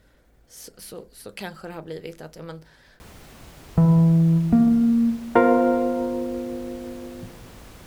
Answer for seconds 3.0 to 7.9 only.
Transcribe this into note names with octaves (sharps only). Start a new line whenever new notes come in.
E3
A#3
B3 F4 A#4 C5 F5